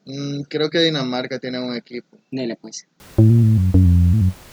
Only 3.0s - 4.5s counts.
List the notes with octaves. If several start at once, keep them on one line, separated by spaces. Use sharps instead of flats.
A2
A#2
A2
F#2
F#2
F2
A2
F#2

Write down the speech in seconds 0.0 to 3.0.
Mm, creo que Dinamarca tiene un equipo. Dele pues.